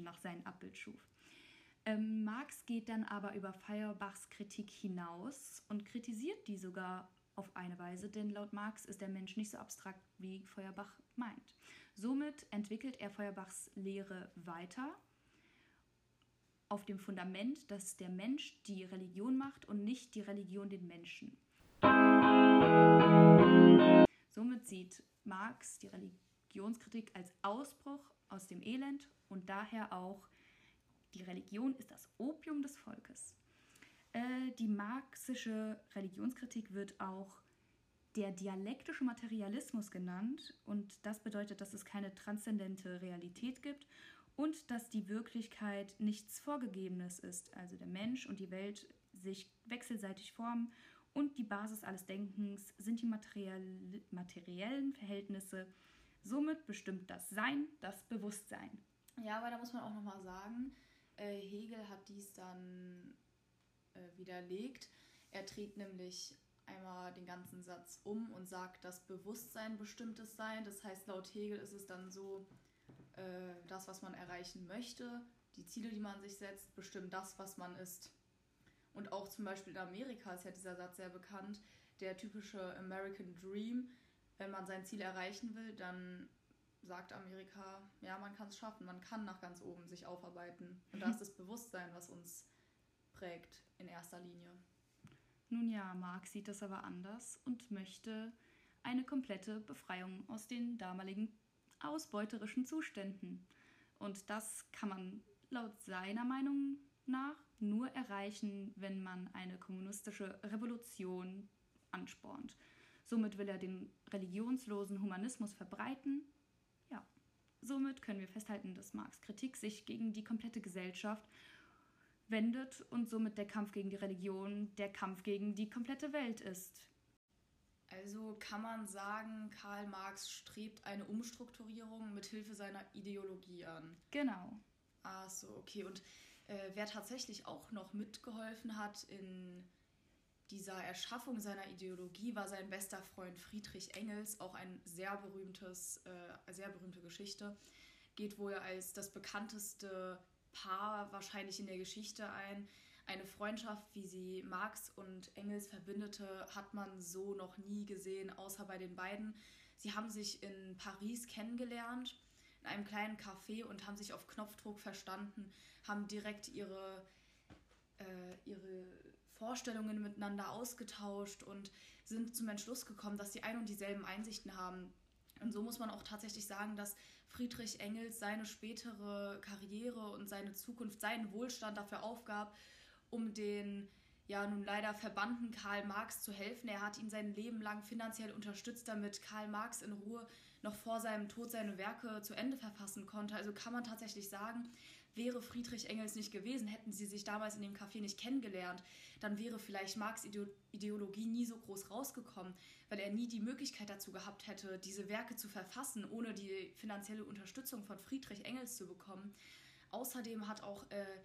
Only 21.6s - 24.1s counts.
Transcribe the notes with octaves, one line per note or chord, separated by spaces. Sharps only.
G#3 C4 E4 G#4 C5
G#3 C4 E4 G#4 C5
E3 G#3 B3 E4 G#4
E3 G#3 B3 E4 G#4
F3 G#3 C4 D#4
F3 G#3 C4 D#4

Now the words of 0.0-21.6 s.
nach seinem Abbild schuf. Ähm, Marx geht dann aber über Feuerbachs Kritik hinaus und kritisiert die sogar auf eine Weise, denn laut Marx ist der Mensch nicht so abstrakt, wie Feuerbach meint. Somit entwickelt er Feuerbachs Lehre weiter auf dem Fundament, dass der Mensch die Religion macht und nicht die Religion den Menschen.